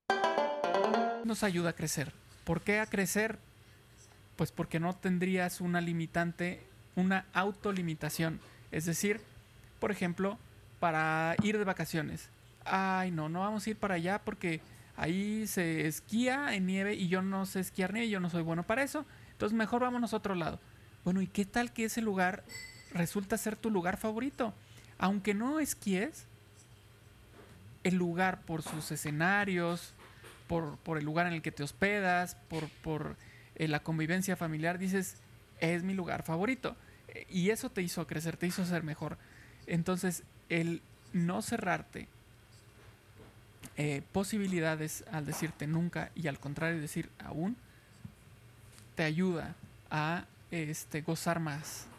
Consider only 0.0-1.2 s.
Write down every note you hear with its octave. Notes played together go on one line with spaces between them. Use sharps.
G4
E4
D4
F3
G3
A3
A#3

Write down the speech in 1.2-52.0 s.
nos ayuda a crecer. ¿Por qué a crecer? Pues porque no tendrías una limitante, una autolimitación. Es decir, por ejemplo, para ir de vacaciones. Ay, no, no vamos a ir para allá porque ahí se esquía en nieve y yo no sé esquiar nieve, yo no soy bueno para eso. Entonces mejor vámonos a otro lado. Bueno, ¿y qué tal que ese lugar resulta ser tu lugar favorito? Aunque no esquíes, el lugar por sus escenarios, por, el lugar en el que te hospedas, por, por eh, la convivencia familiar, dices, es mi lugar favorito. Y eso te hizo crecer, te hizo ser mejor. Entonces, el no cerrarte eh, posibilidades al decirte nunca y al contrario decir aún, te ayuda a este, gozar más